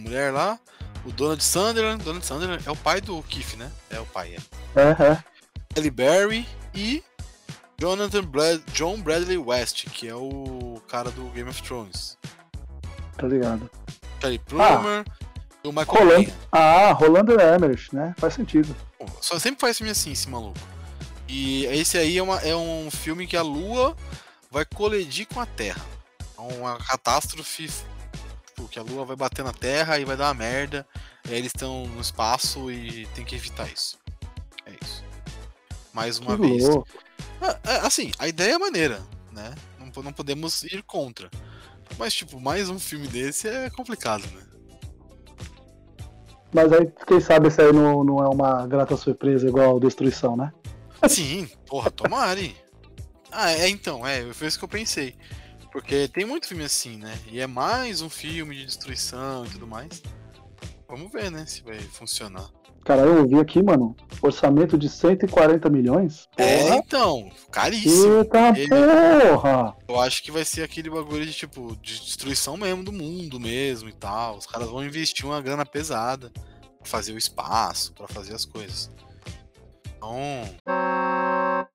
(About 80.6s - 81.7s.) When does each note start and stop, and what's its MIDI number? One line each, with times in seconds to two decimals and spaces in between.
80.67 81.60 54
80.67 81.60 60
80.67 81.60 72
80.67 81.60 73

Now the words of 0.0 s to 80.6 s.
mulher lá. O Donald Sutherland. Donald Sutherland é o pai do Keith, né? É o pai, é. Ellie Berry e Jonathan Brad John Bradley West, que é o cara do Game of Thrones. Tá ligado. Kelly Plummer e o Michael Rolando. Caine. Ah, Rolando Emmerich, né? Faz sentido. Só sempre faz filme assim, esse maluco. E esse aí é, uma- é um filme que a Lua vai colidir com a Terra. É uma catástrofe. Tipo, que a Lua vai bater na Terra e vai dar uma merda. E aí eles estão no espaço e tem que evitar isso. É isso. Mais uma Que vez. Ah, é, assim, a ideia é maneira, né? Não, não podemos ir contra. Mas, tipo, mais um filme desse é complicado, né? Mas aí, quem sabe esse aí não, não é uma grata surpresa igual Destruição, né? Sim, porra, tomare. Ah, é, então, é, foi isso que eu pensei. Porque tem muito filme assim, né? E é mais um filme de destruição e tudo mais. Vamos ver, né, se vai funcionar. Cara, eu ouvi aqui, mano, orçamento de 140 milhões. É, Porra. então, caríssimo. Eita Ele- porra! Eu acho que vai ser aquele bagulho de, tipo, de destruição mesmo do mundo mesmo e tal. Os caras vão investir uma grana pesada pra fazer o espaço, pra fazer as coisas. Então,